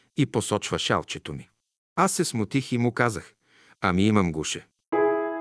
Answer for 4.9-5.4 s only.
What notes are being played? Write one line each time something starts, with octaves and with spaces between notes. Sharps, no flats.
E4 G#4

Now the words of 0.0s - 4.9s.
И посочва шалчето ми. Аз се смутих и му казах, ами имам гуше.